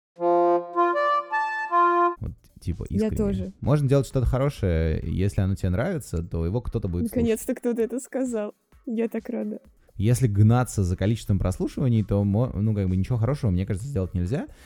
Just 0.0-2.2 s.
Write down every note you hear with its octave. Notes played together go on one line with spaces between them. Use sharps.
F3
F4
D5
A5
F4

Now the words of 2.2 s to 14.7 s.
Вот, типа, Я искренне. тоже. Можно делать что-то хорошее, если оно тебе нравится, то его кто-то будет. Наконец-то кто-то это сказал. Я так рада. Если гнаться за количеством прослушиваний, то, ну, как бы ничего хорошего, мне кажется, сделать нельзя.